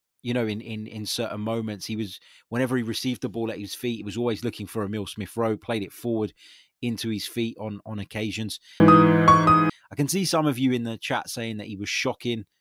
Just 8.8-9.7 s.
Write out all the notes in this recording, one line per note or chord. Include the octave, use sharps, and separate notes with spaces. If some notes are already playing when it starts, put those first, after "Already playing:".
Already playing: G#2 E3
D#6
C#6
D#6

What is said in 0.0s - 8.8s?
you know, in, in in certain moments, he was whenever he received the ball at his feet, he was always looking for Emile Smith Rowe, played it forward into his feet on on occasions.